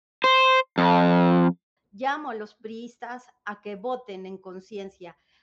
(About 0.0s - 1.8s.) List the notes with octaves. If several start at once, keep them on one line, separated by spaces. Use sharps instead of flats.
C5
F2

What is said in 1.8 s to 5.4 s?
llamo a los priistas a que voten en conciencia